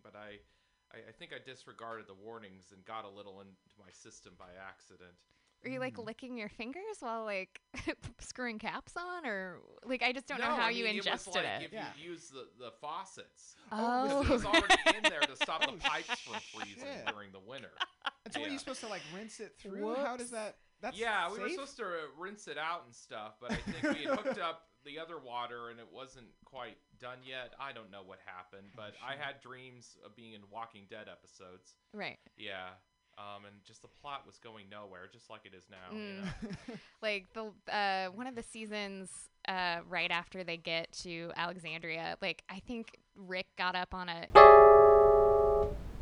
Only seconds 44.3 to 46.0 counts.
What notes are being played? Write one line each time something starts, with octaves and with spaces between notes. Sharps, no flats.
G4 G#4 C#5 D5 E5